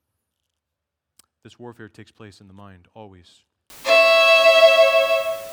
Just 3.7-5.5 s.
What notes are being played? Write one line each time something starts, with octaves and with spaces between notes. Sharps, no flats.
C#5 E5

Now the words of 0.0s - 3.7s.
This warfare takes place in the mind always.